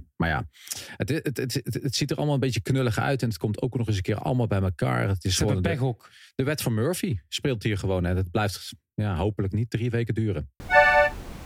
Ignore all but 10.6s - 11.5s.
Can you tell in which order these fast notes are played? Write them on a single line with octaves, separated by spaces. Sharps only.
F#5 A5 D5